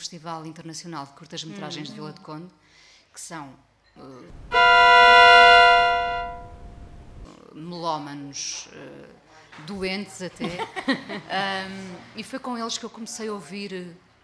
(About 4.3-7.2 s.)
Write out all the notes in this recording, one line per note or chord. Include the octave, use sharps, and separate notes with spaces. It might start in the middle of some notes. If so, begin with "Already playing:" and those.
B4 F5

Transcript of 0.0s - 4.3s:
Festival Internacional de Curtas-Metragens de Vila de Conde, que são eh,